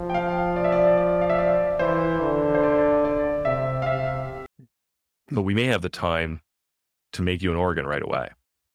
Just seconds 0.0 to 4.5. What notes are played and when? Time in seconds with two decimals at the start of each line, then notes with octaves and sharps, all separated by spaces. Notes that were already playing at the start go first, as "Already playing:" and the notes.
Already playing: F3
0.10 G5
0.14 F5
0.56 D5
0.64 E5
0.72 D5
0.98 D5
1.21 F5
1.30 E5
1.39 D5
1.79 E3 C5
2.21 D3
2.55 C5
2.63 D5
3.05 D5
3.45 C3 E5
3.82 F5
3.86 C3 E5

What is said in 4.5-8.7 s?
Hmm. But we may have the time to make you an organ right away